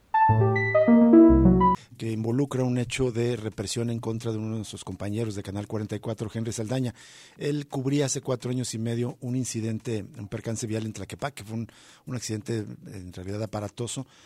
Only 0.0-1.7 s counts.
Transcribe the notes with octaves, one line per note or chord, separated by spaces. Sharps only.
A5
A2
G4
B6
D#5
A#3
A#3
E4
C2
F#3
B5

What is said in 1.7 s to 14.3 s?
que involucra un hecho de represión en contra de uno de nuestros compañeros de Canal 44, Henry Saldaña. Él cubría hace cuatro años y medio un incidente, un percance vial en Tlaquepaque, que fue un, un accidente en realidad aparatoso,